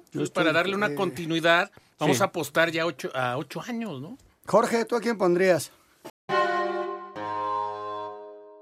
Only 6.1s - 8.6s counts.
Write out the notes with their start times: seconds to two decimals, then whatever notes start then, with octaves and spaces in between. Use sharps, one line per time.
6.29 G3 F4 F#4
7.16 G#2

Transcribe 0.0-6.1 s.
Yo Pues estoy- para darle una eh, continuidad, vamos sí. a apostar ya ocho, a ocho años, ¿no? Jorge, ¿tú a quién pondrías?